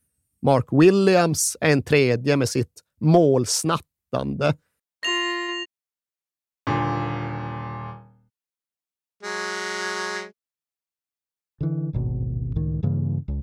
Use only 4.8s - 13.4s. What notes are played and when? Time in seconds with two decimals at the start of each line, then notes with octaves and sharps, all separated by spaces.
5.03 F4 A#6 F7
6.67 D#1 A#2 D3
9.23 F#3 G#3
11.61 D3 E3
11.93 D1 G#1 B2
12.56 C#2 A2 D#3
12.83 G2 C#3 E3 A#3
13.28 C#2